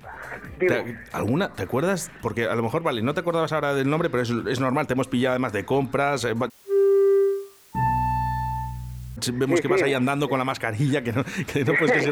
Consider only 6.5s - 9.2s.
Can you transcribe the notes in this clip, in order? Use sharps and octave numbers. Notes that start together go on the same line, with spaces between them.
G4
B1 A5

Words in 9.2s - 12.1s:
vemos Sí, que vas ahí andando con la mascarilla, que no, que no puedes casi